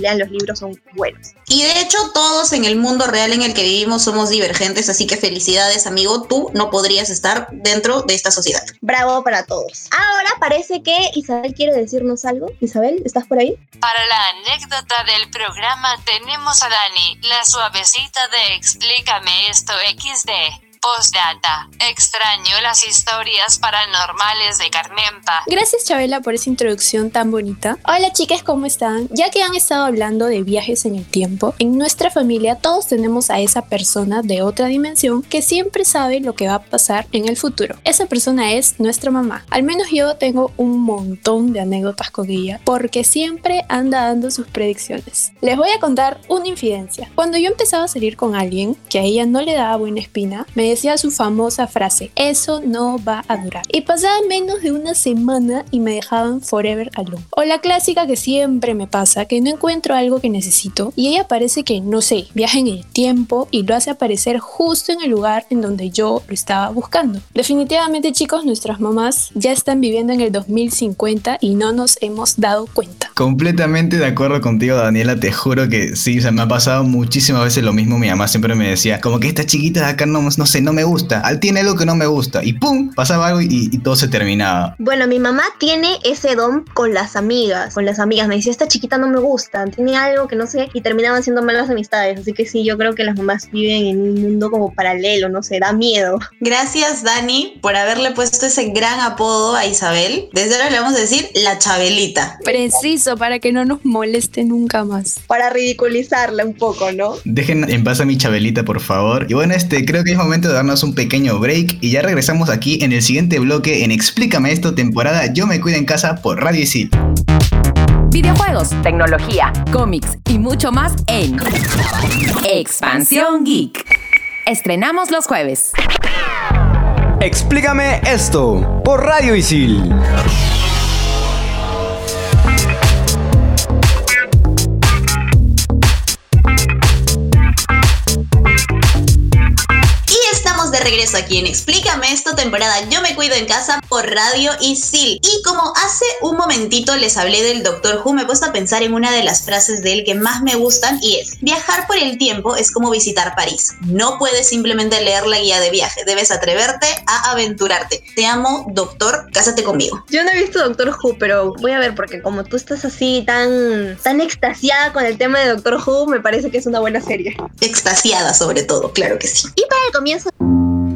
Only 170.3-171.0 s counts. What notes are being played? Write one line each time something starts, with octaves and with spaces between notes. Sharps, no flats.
F2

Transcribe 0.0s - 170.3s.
lean los libros, son buenos. Y de hecho todos en el mundo real en el que vivimos somos divergentes, así que felicidades amigo, tú no podrías estar dentro de esta sociedad. Bravo para todos. Ahora parece que Isabel quiere decirnos algo. Isabel, ¿estás por ahí? Para la anécdota del programa tenemos a Dani, la suavecita de Explícame esto XD. Postdata. Extraño las historias paranormales de Carmenpa. Gracias Chabela por esa introducción tan bonita. Hola chicas, ¿cómo están? Ya que han estado hablando de viajes en el tiempo, en nuestra familia todos tenemos a esa persona de otra dimensión que siempre sabe lo que va a pasar en el futuro. Esa persona es nuestra mamá. Al menos yo tengo un montón de anécdotas con ella porque siempre anda dando sus predicciones. Les voy a contar una infidencia. Cuando yo empezaba a salir con alguien que a ella no le daba buena espina, me decía su famosa frase, eso no va a durar. Y pasaba menos de una semana y me dejaban forever alone. O la clásica que siempre me pasa, que no encuentro algo que necesito y ella parece que, no sé, viaja en el tiempo y lo hace aparecer justo en el lugar en donde yo lo estaba buscando. Definitivamente chicos, nuestras mamás ya están viviendo en el 2050 y no nos hemos dado cuenta. Completamente de acuerdo contigo, Daniela. Te juro que sí, o sea, me ha pasado muchísimas veces lo mismo. Mi mamá siempre me decía, como que esta chiquita de acá no, no sé, no me gusta. Al tiene algo que no me gusta. Y pum, pasaba algo y, y todo se terminaba. Bueno, mi mamá tiene ese don con las amigas. Con las amigas me decía, esta chiquita no me gusta. Tiene algo que no sé. Y terminaban siendo malas amistades. Así que sí, yo creo que las mamás viven en un mundo como paralelo, no sé, da miedo. Gracias, Dani, por haberle puesto ese gran apodo a Isabel. Desde ahora le vamos a decir la Chabelita. Preciso, para que no nos moleste nunca más. Para ridiculizarla un poco, ¿no? Dejen en paz a mi Chabelita, por favor. Y bueno, este creo que es momento de darnos un pequeño break y ya regresamos aquí en el siguiente bloque en Explícame esto, temporada Yo me cuido en casa por Radio Isil. Videojuegos, tecnología, cómics y mucho más en Expansión Geek. Estrenamos los jueves. Explícame esto por Radio Isil. Regreso aquí en Explícame esto, temporada Yo me cuido en casa por Radio Isil. Y como hace un momentito les hablé del Doctor Who, me he puesto a pensar en una de las frases de él que más me gustan y es, viajar por el tiempo es como visitar París. No puedes simplemente leer la guía de viaje, debes atreverte a aventurarte. Te amo, doctor, cásate conmigo. Yo no he visto Doctor Who, pero voy a ver porque como tú estás así tan, tan extasiada con el tema de Doctor Who, me parece que es una buena serie. Extasiada sobre todo, claro que sí. Y para el comienzo